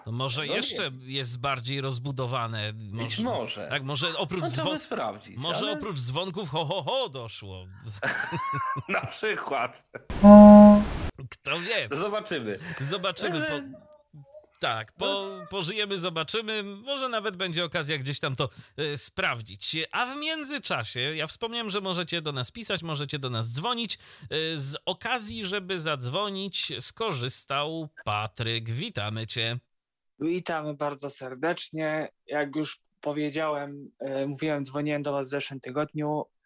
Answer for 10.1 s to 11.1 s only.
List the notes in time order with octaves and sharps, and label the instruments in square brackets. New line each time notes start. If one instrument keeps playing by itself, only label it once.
[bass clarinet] G#3